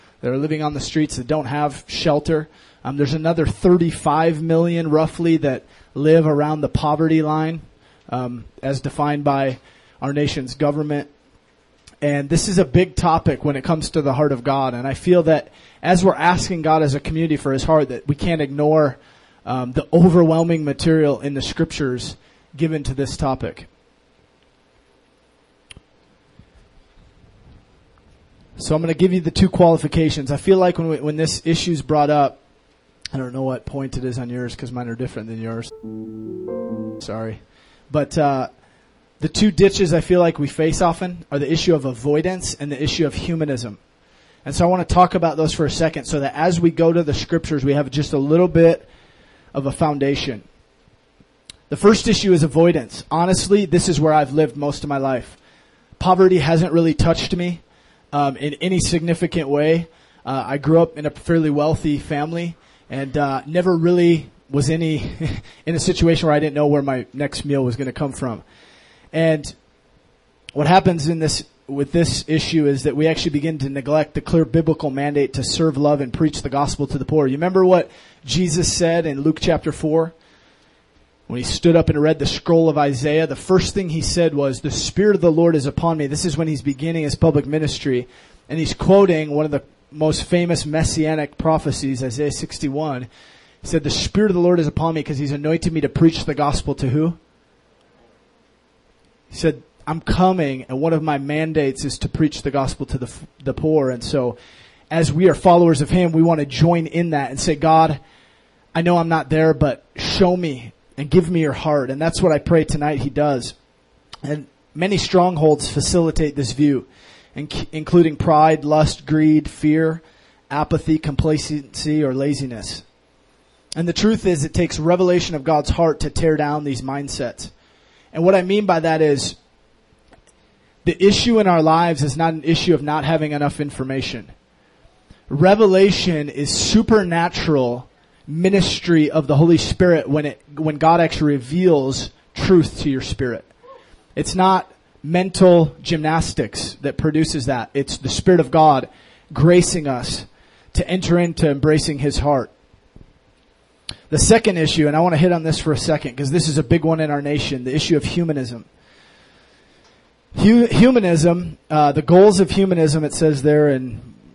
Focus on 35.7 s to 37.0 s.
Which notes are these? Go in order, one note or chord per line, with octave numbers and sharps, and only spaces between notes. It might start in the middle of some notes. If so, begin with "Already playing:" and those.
Already playing: A4
A2
A2
F#3
A#3 C5
A2